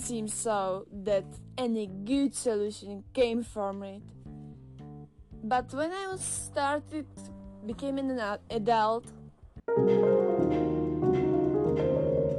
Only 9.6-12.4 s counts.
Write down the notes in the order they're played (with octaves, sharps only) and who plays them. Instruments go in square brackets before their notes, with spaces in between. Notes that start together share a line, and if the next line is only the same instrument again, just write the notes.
[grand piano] A#4
C2 C3 F#3 G#4
A#4
G#4
C5
A#4
F#4
F4
D#2 D#3 F#3 F4
C#2 C3 F#3 F#4
D#4
F4
F4
G#4
F1 D#2 C#3 A#4
C5
C#5
A#4
C5
C#5